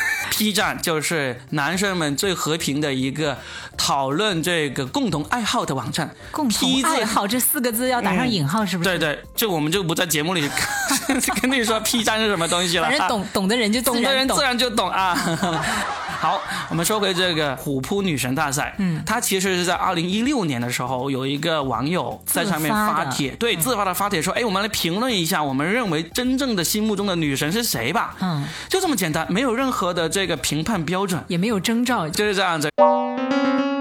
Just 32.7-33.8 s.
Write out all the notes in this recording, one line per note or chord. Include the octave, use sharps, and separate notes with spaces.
B3 D5 G5 A#5 C#6
C4
C#4
C4
C#4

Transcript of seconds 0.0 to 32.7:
P 站就是男生们最和平的一个 讨论这个共同爱好的网站。共同爱好这四个字要打上引号，是不是？对对，就我们就不在节目里 跟你说 P 站是什么东西了。反正懂懂的人就懂的人自然就懂啊。好，我们说回这个虎扑女神大赛。嗯，它其实是在二零一六年的时候，有一个网友在上面发帖，对，自发的发帖说：“哎，我们来评论一下，我们认为真正的心目中的女神是谁吧。”嗯，就这么简单，没有任何的这个评判标准，也没有征兆，就是这样子。